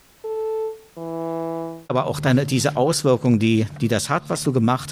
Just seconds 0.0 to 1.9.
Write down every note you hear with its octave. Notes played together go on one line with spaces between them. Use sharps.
A4
E3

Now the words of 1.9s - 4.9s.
aber auch deine, diese Auswirkungen, die, die das hat, was du gemacht